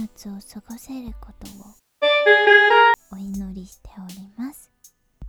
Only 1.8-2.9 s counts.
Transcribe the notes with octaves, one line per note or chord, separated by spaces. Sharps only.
D5
G#4
G#4
A#4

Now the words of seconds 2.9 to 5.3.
お祈りしております。